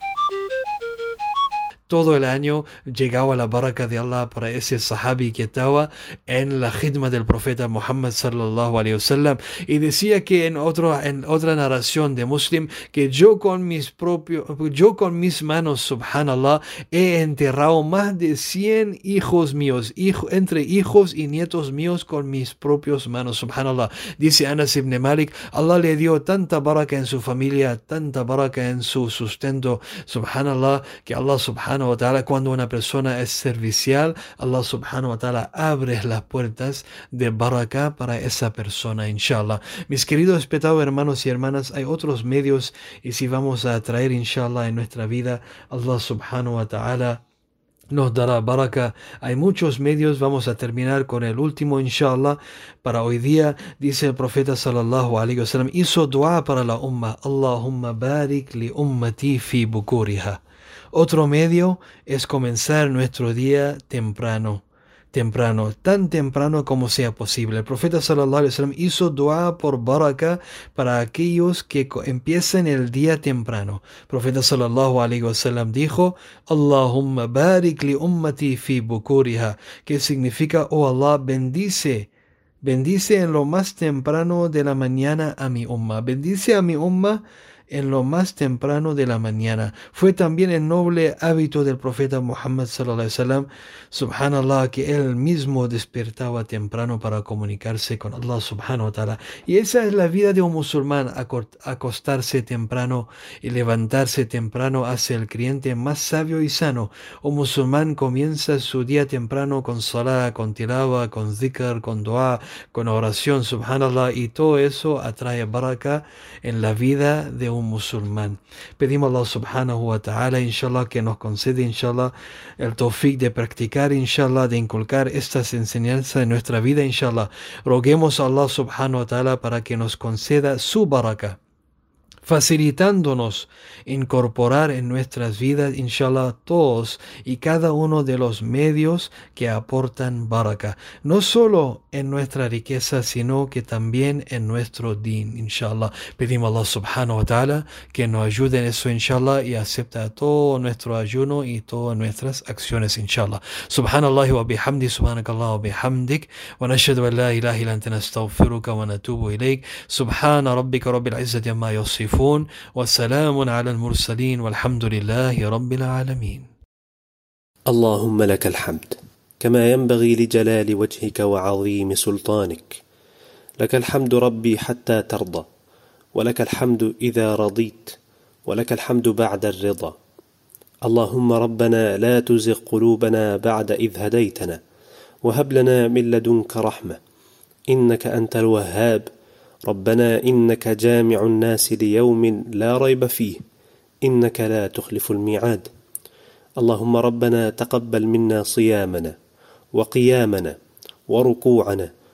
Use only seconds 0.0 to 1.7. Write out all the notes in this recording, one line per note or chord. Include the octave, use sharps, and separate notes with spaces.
G5
D6
G4
C5
G#5
A#4
A#4
G#5
C#6
G#5